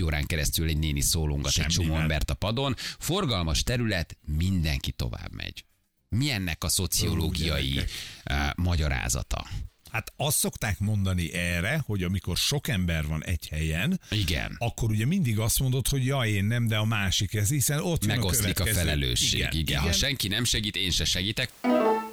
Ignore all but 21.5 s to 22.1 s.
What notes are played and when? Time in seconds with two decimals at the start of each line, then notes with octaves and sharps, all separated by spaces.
21.64 B3
21.69 D#4
21.75 E4
21.80 A3
21.85 A4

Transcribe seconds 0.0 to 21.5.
órán keresztül egy néni szólongat egy csomó Semmivel. embert a padon? Forgalmas terület, mindenki tovább megy. Mi ennek a szociológiai uh, magyarázata? Hát azt szokták mondani erre, hogy amikor sok ember van egy helyen, Igen. akkor ugye mindig azt mondod, hogy ja, én nem, de a másik ez, hiszen ott Megoszlik a, következő. felelősség. Igen, igen. igen. Ha senki nem segít, én se segítek.